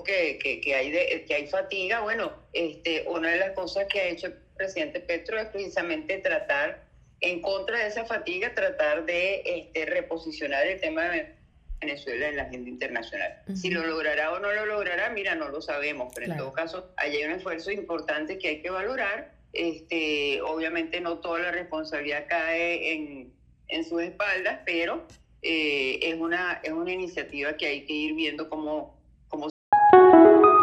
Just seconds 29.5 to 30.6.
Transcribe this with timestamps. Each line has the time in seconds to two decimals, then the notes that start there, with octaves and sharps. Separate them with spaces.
29.73 G#5
29.93 F#4
30.13 E4
30.25 G#4
30.44 D#6